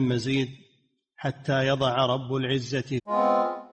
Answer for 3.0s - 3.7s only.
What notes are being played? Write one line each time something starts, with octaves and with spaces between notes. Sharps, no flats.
G#3 B3 C4 F4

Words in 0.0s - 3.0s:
مزيد؟ حتى يضع رب العزة